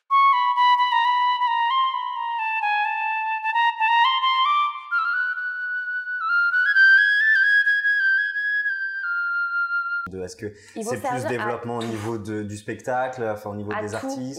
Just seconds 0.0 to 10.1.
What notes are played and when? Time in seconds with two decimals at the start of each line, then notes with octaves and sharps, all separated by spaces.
0.11 C#6
0.33 B5
0.56 B5
0.78 B5
0.92 A#5
1.05 B5
1.40 B5
1.47 A#5
1.70 C6
1.94 B5
2.16 A#5
2.39 A5
2.62 G#5
2.85 A5
3.42 A5
3.54 A#5
3.79 A5
3.88 A#5
4.05 C6
4.22 C6
4.45 D6
4.91 F6
4.99 E6
5.05 F6
5.14 F#6
5.37 F#6
6.21 E6
6.29 F6
6.52 F#6
6.66 G#6
6.75 G6
6.98 G#6
7.21 A6
7.35 G6
7.43 G#6
7.66 G#6
7.84 G#6
8.00 G6
8.18 G#6
8.35 G#6
8.65 G#6
8.70 G6
9.04 F6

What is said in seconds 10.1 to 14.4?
2 Est-ce que c'est plus développement au niveau de, du spectacle, enfin au niveau des artistes?